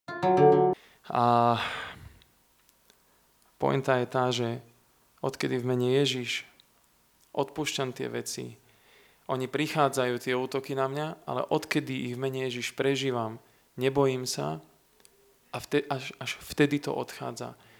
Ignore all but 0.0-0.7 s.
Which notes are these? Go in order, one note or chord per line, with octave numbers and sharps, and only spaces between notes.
F4
F#3
D3
D3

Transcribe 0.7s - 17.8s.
A pointa je tá, že odkedy v mene Ježiš odpúšťam tie veci, oni prichádzajú, tie útoky na mňa, ale odkedy ich v mene Ježiš prežívam, nebojím sa a vtedy, až, až vtedy to odchádza.